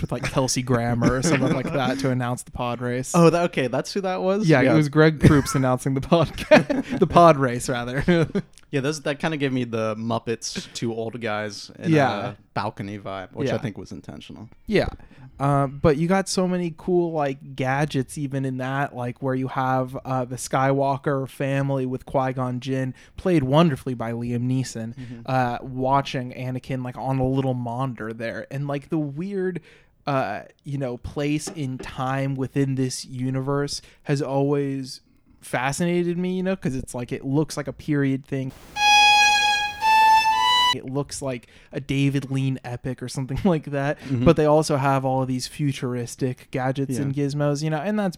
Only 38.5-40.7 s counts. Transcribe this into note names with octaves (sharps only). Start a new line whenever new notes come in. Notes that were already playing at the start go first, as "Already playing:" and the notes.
G#5
A5
B5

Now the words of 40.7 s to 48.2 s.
It looks like a David Lean epic or something like that. But they also have all of these futuristic gadgets and gizmos, you know, and that's